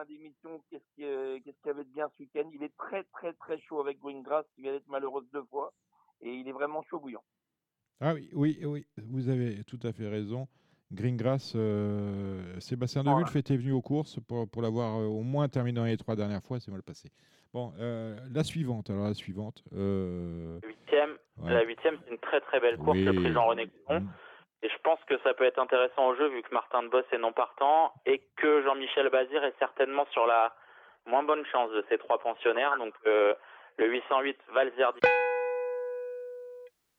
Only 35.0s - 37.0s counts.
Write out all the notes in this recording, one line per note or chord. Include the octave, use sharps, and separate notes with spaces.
B4 G#5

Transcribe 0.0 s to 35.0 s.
d'émission qu'est-ce qu'il euh, qu'est-ce qu'il y avait de bien ce week-end. Il est très très très chaud avec Greengrass qui vient d'être malheureuse deux fois et il est vraiment chaud bouillant. Ah oui, oui, oui, vous avez tout à fait raison. Greengrass, euh, Sébastien Devulf Voilà. était venu aux courses pour, pour l'avoir euh, au moins terminé dans les trois dernières fois, c'est mal passé. Bon, euh, la suivante, alors la suivante. euh, Huitième, ouais. La huitième, c'est une très très belle course, Oui. le prix Jean-René Coudon. Mm. Et je pense que ça peut être intéressant au jeu vu que Martin de Boss est non partant et que Jean-Michel Bazir est certainement sur la moins bonne chance de ces trois pensionnaires. Donc Le 808 Valzer